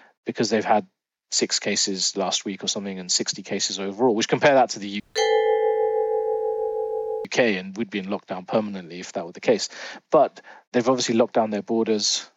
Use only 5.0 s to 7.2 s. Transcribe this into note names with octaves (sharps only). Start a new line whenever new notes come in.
A4 B4 C5 G5 G#5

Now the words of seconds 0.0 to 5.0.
because they've had six cases last week or something and 60 cases overall, which compare that to the